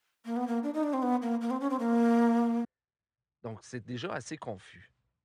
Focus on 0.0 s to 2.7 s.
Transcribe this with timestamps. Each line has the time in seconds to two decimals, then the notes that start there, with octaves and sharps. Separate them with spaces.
0.25 A#3
0.36 B3
0.47 A#3
0.63 D4
0.74 D#4
0.83 D4
0.93 C4
1.02 B3
1.22 A#3
1.41 A#3
1.50 C4
1.61 C#4
1.70 C4
1.79 A#3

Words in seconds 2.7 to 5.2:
Donc, c'est déjà assez confus.